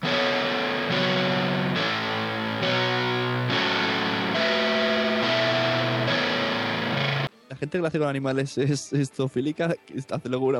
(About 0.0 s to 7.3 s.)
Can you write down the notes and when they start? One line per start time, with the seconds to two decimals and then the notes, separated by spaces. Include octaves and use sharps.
0.03 E3 B3 A4 C#5
0.90 C#3 F#3 B3 F#4 C#5
1.76 A2 E3 C#4 A4 C#5
2.62 B2 B3 F#4 C#5
3.49 A2 F#3 C#4 F#4 A4
4.35 A3 F#4 B4 E5
5.21 B2 B3 E4 A4 E5
6.07 A2 E3 B3 A4 C#5
6.94 C#3 E3 A3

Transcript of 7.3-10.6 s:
La gente que lo hace con animales es, es zoofílica, que está hace luego una